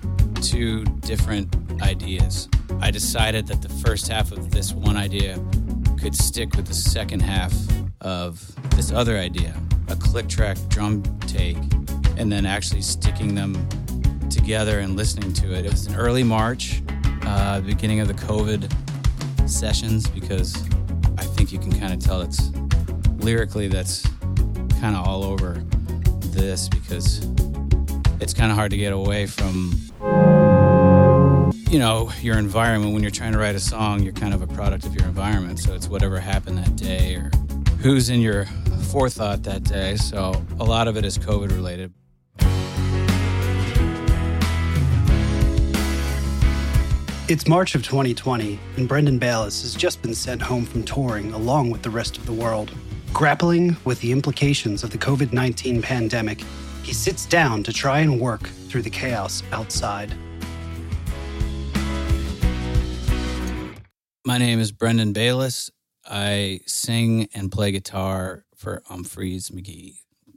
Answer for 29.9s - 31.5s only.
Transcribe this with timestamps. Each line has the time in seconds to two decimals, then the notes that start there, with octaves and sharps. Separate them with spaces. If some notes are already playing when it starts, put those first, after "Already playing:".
30.02 G#2 D#3 F#3 G#4 C5
30.35 F#2 C#3 F3
30.68 F#2 C#3 F#3
31.01 F2 C#3 F3